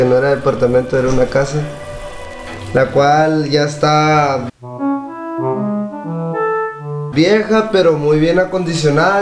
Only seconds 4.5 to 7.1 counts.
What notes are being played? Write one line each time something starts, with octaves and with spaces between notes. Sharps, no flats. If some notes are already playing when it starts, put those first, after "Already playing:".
B2
C#4
E4
C3
G#3
D4
E3
A4
D3